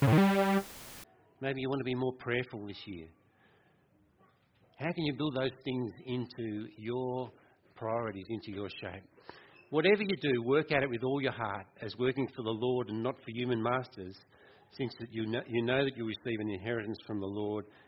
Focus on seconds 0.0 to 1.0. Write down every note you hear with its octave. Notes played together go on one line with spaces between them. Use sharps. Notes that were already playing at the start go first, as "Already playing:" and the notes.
C#3
A2
D#3
G3